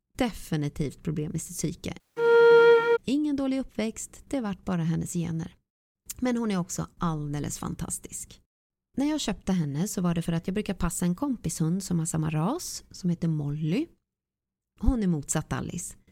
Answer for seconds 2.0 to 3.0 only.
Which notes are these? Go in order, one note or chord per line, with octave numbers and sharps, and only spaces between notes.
A#4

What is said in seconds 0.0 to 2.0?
definitivt problem med sitt psyke.